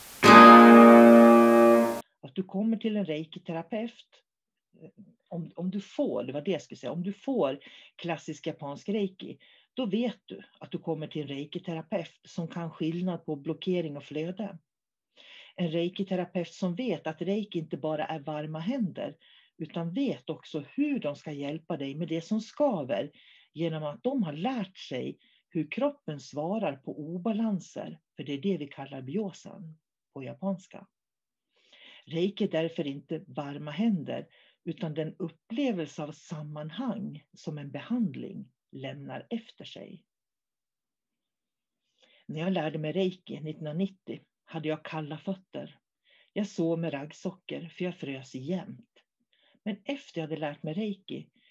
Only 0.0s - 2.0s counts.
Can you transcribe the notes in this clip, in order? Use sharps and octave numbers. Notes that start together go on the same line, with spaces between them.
A#2 G#3 D4 G#4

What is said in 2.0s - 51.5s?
att du kommer till en reiki-terapeut eh, om, om du får, det var det jag skulle säga, om du får klassisk japansk reiki, då vet du att du kommer till en reiki-terapeut som kan skillnad på blockering och flöde. En reiki-terapeut som vet att reiki inte bara är varma händer, utan vet också hur de ska hjälpa dig med det som skaver genom att de har lärt sig hur kroppen svarar på obalanser, för det är det vi kallar biosan på japanska. Reiki är därför inte varma händer, utan den upplevelse av sammanhang som en behandling lämnar efter sig. När jag lärde mig reiki 1990 hade jag kalla fötter. Jag sov med raggsockor för jag frös jämt. Men efter jag hade lärt mig reiki,